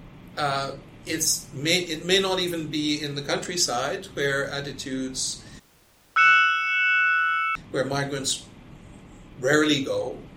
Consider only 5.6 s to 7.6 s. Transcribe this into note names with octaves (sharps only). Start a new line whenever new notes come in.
E6 F#6 C#7 E7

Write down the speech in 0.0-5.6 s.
Uh, it's may, it may not even be in the countryside where attitudes,